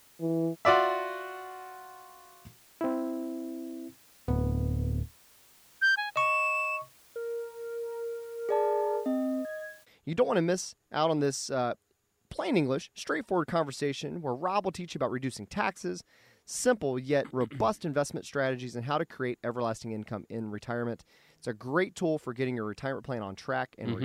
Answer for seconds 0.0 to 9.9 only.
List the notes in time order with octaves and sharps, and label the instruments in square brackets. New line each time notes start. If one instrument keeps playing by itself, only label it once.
[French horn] E3
[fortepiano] F4 F#4 D5 E5
[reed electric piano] C4 E4
[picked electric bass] D1 [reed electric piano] B3
[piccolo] G6
G#5
[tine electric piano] D#5 C#6 [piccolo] E7
[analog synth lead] A#4
[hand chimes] G#4 D5 A5
[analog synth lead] C4 [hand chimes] D#5
[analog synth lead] G#6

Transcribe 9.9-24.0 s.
You don't want to miss out on this uh, plain English, straightforward conversation where Rob will teach you about reducing taxes, simple yet robust investment strategies, and how to create everlasting income in retirement. It's a great tool for getting your retirement plan on track and Mhm.